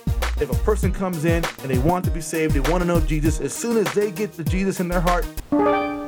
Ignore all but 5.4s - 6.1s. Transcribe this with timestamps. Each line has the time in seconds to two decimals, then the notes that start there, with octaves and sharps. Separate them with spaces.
5.52 D4
5.59 G#4
5.66 D5
5.73 G5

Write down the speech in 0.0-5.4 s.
If a person comes in and they want to be saved, they want to know Jesus, as soon as they get the Jesus in their heart